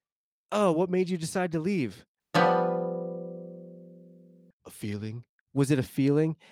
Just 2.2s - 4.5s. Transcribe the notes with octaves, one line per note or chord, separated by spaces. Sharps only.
F3 G3 B3